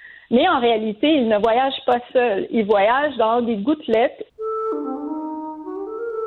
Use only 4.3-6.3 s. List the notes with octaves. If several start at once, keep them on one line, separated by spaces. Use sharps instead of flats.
A4
D4
C4
D4
D#4
F#4
G4
A4
A#4
A4